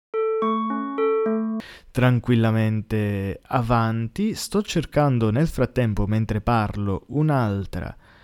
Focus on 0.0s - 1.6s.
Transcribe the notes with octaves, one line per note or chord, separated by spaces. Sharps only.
A4
A3 C#6
C#4
A4
A3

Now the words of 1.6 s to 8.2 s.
tranquillamente avanti. Sto cercando nel frattempo, mentre parlo, un'altra,